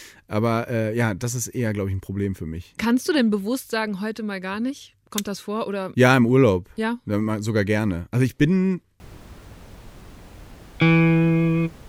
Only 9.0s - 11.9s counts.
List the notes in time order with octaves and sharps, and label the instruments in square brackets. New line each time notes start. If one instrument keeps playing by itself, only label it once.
[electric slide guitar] E3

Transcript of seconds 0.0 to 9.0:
Aber äh, ja, das ist eher, glaube ich, ein Problem für mich. Kannst du denn bewusst sagen, heute mal gar nicht? Kommt das vor? Oder Ja, im Urlaub. ja? Sogar gerne. Also ich bin